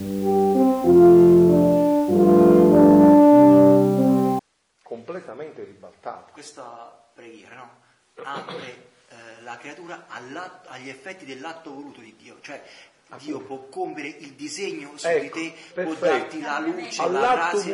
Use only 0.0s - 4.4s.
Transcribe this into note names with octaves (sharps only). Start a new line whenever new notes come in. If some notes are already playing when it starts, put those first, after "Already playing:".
Already playing: G2 G3
G4
C4
F2 C3 F3 A3 F4
D4
G2 F3 A3 F4
D4
C3 G3
C4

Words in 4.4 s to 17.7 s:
completamente ribaltata. Questa preghiera, no? Apre eh, la creatura agli effetti dell'atto voluto di Dio, cioè Dio può compiere il disegno su Ecco, di te, perfetto. può darti la luce, la all'atto grazia.